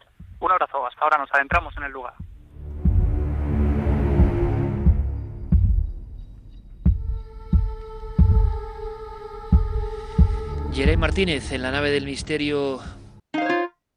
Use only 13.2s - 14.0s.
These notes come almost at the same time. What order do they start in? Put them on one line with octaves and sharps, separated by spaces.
D#4 F5 C5 C#5 F4